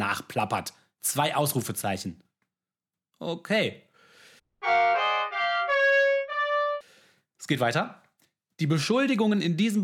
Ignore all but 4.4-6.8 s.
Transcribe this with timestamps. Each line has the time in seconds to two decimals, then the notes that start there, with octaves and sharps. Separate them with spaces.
4.63 F#4 G4 A#4 F5 F#5 C#6
4.95 G#4 C5 D5 D#5 F#5 G5
5.32 G4 F5
5.69 C#5
6.29 D5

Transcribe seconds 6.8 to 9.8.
Es geht weiter. Die Beschuldigungen in diesem